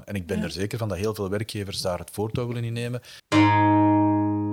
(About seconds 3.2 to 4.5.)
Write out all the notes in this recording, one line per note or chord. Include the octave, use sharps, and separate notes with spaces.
G#2 G#3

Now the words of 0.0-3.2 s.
En ik ben ja. er zeker van dat heel veel werkgevers daar het voortouw willen innemen,